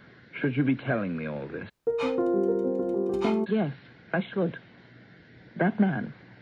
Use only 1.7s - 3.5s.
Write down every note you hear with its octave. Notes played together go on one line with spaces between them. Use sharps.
A#4
C4
F4
G3
A#4
C4
F4
G3
G4
A3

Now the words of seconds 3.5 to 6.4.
Yes, I should. That man.